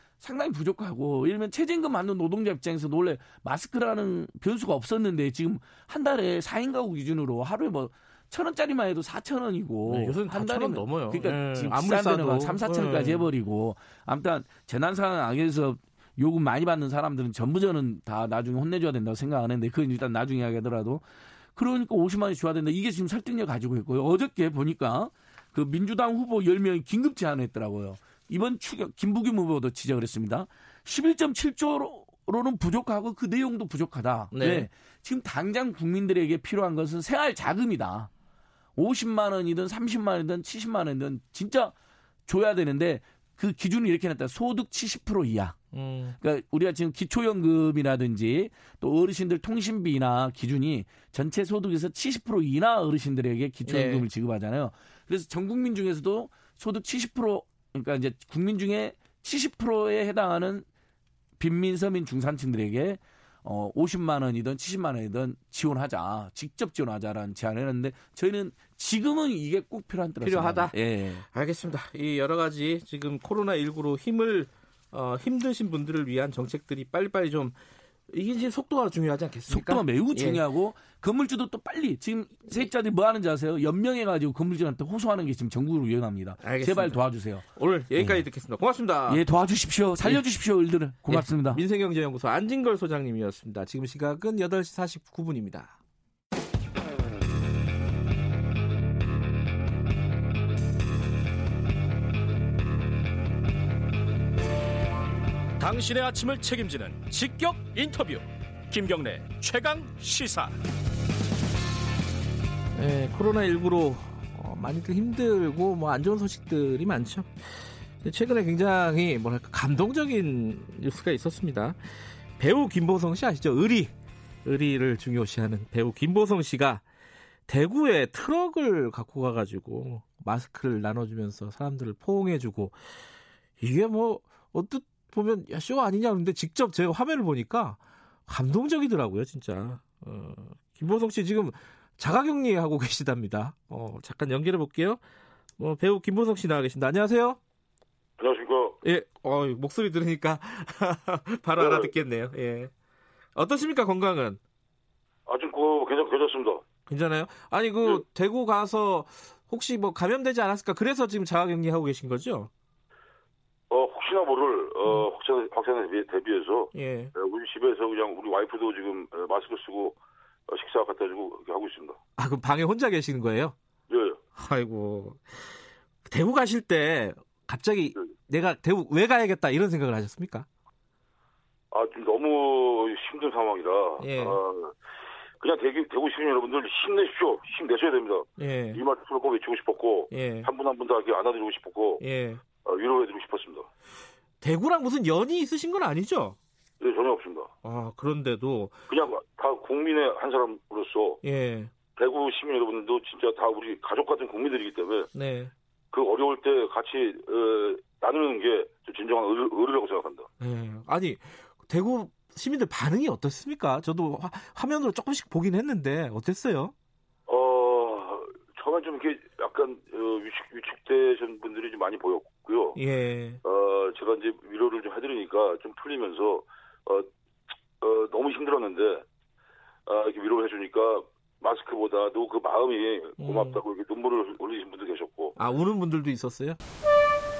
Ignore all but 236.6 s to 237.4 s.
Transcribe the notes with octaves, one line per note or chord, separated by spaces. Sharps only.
D5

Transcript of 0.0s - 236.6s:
상당히 부족하고 이러면 최저임금 받는 노동자 입장에서 원래 마스크라는 변수가 없었는데 지금 한 달에 4인 가구 기준으로 하루에 뭐 천 원짜리만 해도 4천 원이고 네, 요새는 다천 원 넘어요. 그러니까 예, 지금 아무리 싸도. 3, 4천 원까지 예. 해버리고 아무튼 재난 상황에서 요금 많이 받는 사람들은 전부 저는 다 나중에 혼내줘야 된다고 생각하는데 그건 일단 나중에 이야기하더라도 그러니까 50만 원씩 줘야 된다. 이게 지금 설득력 가지고 있고요. 어저께 보니까 그 민주당 후보 10명이 긴급 제안을 했더라고요. 이번 추경 김부겸 후보도 지적을 했습니다. 11.7조로는 부족하고 그 내용도 부족하다. 네. 네. 지금 당장 국민들에게 필요한 것은 생활 자금이다. 50만 원이든 30만 원이든 70만 원이든 진짜 줘야 되는데 그 기준을 이렇게 놨다. 소득 70% 이하. 음. 그러니까 우리가 지금 기초연금이라든지 또 어르신들 통신비나 기준이 전체 소득에서 70% 이하 어르신들에게 기초연금을 네. 지급하잖아요. 그래서 전 국민 중에서도 소득 70% 그러니까 이제 국민 중에 70%에 해당하는 빈민 서민 중산층들에게 어 50만 원이든 70만 원이든 지원하자. 직접 지원하자라는 제안을 했는데 저희는 지금은 이게 꼭 필요한 때라 필요하다? 예. 알겠습니다. 이 여러 가지 지금 코로나 19로 힘을 어, 힘드신 분들을 위한 정책들이 빨리빨리 좀 이게 이제 속도가 중요하지 않겠습니까? 속도가 매우 예. 중요하고 건물주도 또 빨리 지금 세입자들이 뭐 하는지 아세요? 연명해 가지고 건물주한테 호소하는 게 지금 전국으로 유행합니다. 알겠습니다. 제발 도와주세요. 오늘 여기까지 듣겠습니다. 고맙습니다. 예, 도와주십시오. 살려주십시오, 일들을. 고맙습니다. 예, 민생경제연구소 안진걸 소장님이었습니다. 지금 시각은 8시 49분입니다. 당신의 아침을 책임지는 직격 인터뷰 김경래 최강 시사 네, 코로나19로 어, 많이들 힘들고 뭐 안 좋은 소식들이 많죠. 최근에 굉장히 뭐랄까 감동적인 뉴스가 있었습니다. 배우 김보성 씨 아시죠? 의리. 의리를 중요시하는 배우 김보성 씨가 대구에 트럭을 갖고 가가지고 마스크를 나눠주면서 사람들을 포옹해주고 이게 뭐 어떻 보면 야, 쇼 아니냐 그런데 직접 제가 화면을 보니까 감동적이더라고요, 진짜. 어, 김보성 씨 지금 자가격리 하고 계시답니다. 어, 잠깐 연결해 볼게요. 어, 배우 김보성 씨 나와 계십니다. 안녕하세요. 안녕하십니까. 예, 어, 목소리 들으니까 바로 네. 알아듣겠네요. 예. 어떠십니까, 건강은? 아직 그 괜찮 괜찮습니다. 괜찮아요? 아니, 그, 대구 가서 혹시 뭐 감염되지 않았을까? 그래서 지금 자가격리 하고 계신 거죠? 어 혹시나 모를 어 확산 확산에 대비, 대비해서 예. 어, 우리 집에서 그냥 우리 와이프도 지금 어, 마스크 쓰고 어, 식사 갖다 주고 이렇게 하고 있습니다. 아, 그럼 방에 혼자 계시는 거예요? 예. 예. 아이고. 대구 가실 때 갑자기 내가 대구 왜 가야겠다 이런 생각을 하셨습니까? 아 지금 너무 힘든 상황이라 예. 어, 그냥 대구 대구 시민 여러분들 힘내십시오. 힘내셔야 됩니다. 예. 이 말씀을 꼭 외치고 싶었고 예. 한분 한 분 다 이렇게 안아드리고 싶었고 예. 어, 위로해드리고 싶었습니다. 대구랑 무슨 연이 있으신 건 아니죠? 네 전혀 없습니다. 아, 그런데도 그냥 다 국민의 한 사람으로서 예. 대구 시민 여러분들도 진짜 다 우리 가족 같은 국민들이기 때문에 네. 그 어려울 때 같이 어, 나누는 게좀 진정한 의리, 의리라고 생각합니다. 예. 아니, 대구 시민들 반응이 어떻습니까? 저도 화, 화면으로 조금씩 보긴 했는데 어땠어요? 어, 처음엔 좀 이렇게 약간 어, 위축, 위축되신 분들이 좀 많이 보였고 요. 예. 어, 제가 이제 위로를 좀 해드리니까 좀 풀리면서 어, 어, 너무 힘들었는데 아, 이렇게 위로를 해주니까 마스크보다도 그 마음이 고맙다고 이렇게 눈물을 흘리신 분도 계셨고 아, 우는 분들도 있었어요?